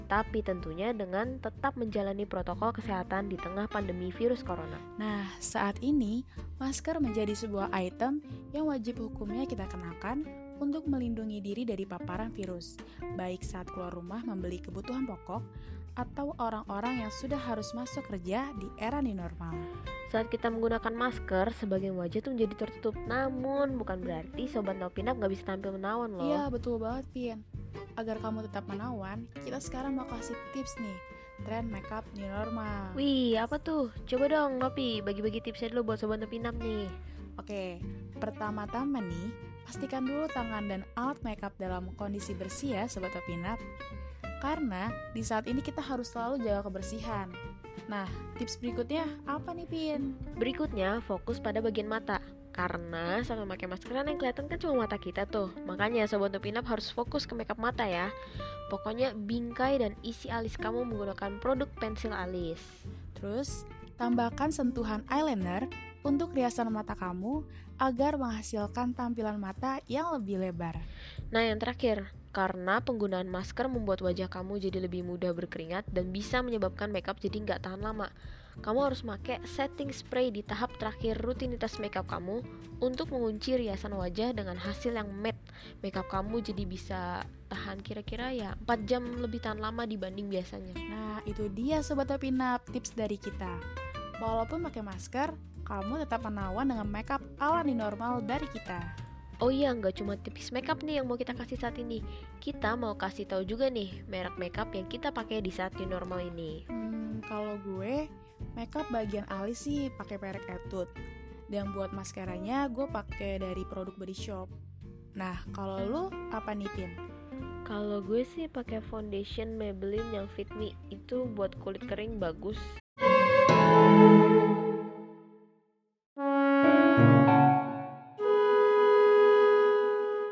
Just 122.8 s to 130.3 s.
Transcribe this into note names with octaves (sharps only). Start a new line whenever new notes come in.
C5 C#5
E3 G#3 A4
C#4
D4 E4
A#2 C#3
F#5 A5
G#4 B4